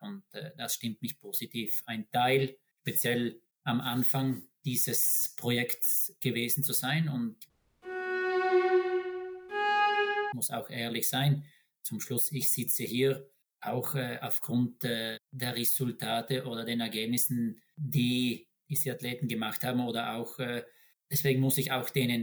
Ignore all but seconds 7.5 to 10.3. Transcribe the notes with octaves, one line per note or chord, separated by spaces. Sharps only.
F#4
G#4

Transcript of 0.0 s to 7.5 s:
und äh, das stimmt mich positiv. Ein Teil, speziell am Anfang dieses Projekts gewesen zu sein und